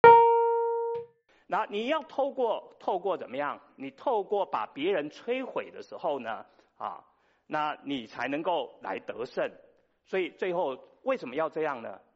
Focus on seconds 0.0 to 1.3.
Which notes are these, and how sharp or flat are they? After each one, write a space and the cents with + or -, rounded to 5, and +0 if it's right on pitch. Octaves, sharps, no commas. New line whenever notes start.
A#4 -5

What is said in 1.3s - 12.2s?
那你要透过透过怎么样？你透过把别人摧毁的时候呢？啊，那你才能够来得胜。所以最后为什么要这样呢？